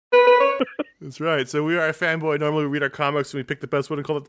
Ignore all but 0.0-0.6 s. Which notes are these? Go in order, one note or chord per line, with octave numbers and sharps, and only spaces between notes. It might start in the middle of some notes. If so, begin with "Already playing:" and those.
B4
B4
C#5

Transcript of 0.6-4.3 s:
That's right. So we are iFanboy. Normally we read our comics and we pick the best one and call it the